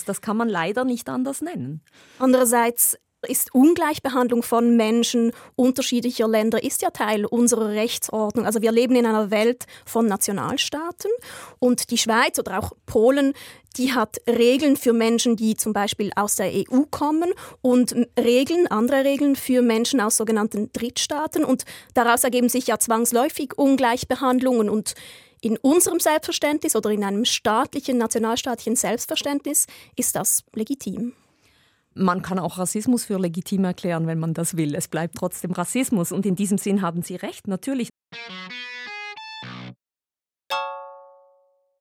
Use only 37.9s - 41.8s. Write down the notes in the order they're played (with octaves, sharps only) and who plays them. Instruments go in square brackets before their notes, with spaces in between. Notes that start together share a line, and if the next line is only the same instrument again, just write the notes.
[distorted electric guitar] A#3
F#3
B3
G#4
A5
B1
[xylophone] C#5 F#5 A5 C#6 D#6 F6